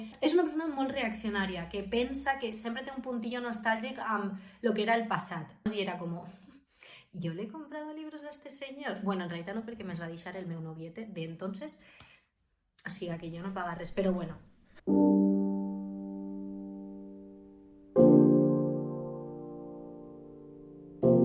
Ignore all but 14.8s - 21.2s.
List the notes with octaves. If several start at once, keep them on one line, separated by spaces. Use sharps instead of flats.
G3 D4 G4 A#4
D3 F3 A#3 G4 C5
C3 F3 A#3 G4 C5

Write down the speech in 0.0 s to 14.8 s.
És una persona molt reaccionària, que pensa que sempre té un puntillo nostàlgic amb lo que era el passat. I era com, yo le he comprado libros a este señor. Bueno, en realidad no, perquè me'ls va deixar el meu noviete de entonces. Así que yo no paga res, pero bueno.